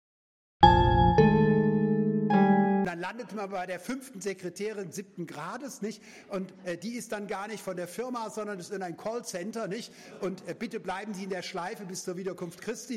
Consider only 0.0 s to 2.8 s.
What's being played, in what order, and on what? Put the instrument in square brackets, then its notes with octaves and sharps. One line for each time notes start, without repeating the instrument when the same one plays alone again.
[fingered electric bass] F1 A#1 F3 [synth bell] G#5 [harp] A5
[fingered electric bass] D#3 G#3 A3 [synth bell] A4
[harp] G3 G#5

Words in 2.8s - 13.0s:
dann landet man bei der fünften Sekretärin siebten Grades, nicht? Und äh, die ist dann gar nicht von der Firma, sondern ist in ein Callcenter, nicht? Und äh, bitte bleiben Sie in der Schleife bis zur Wiederkunft Christi,